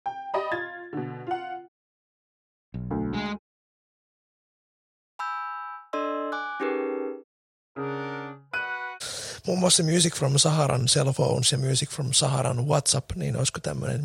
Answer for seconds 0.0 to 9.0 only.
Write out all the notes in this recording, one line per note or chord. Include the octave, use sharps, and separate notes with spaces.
G5
G4 D5 D#5 B5
F4 G#6 A6
B2 D3
F4 F#5
B1
D2
G#3
G#5 B5 E6 G6
D4 A4 D5 D#5 C6 E6
G#5 D6 F#6
C#4 D#4 G4 G#4 A#4 B4
C#3 D4 A#4 F#5
F#4 B4 F#5 F#6 D#7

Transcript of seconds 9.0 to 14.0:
muun muassa Music from Saharan Cell Phones ja Music from Saharan WhatsApp, niin olisiko tämmöinen